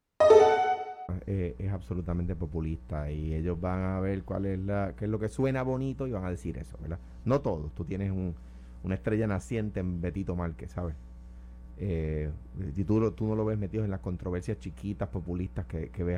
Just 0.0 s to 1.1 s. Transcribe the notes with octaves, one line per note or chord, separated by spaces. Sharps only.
D#5
A4
F#5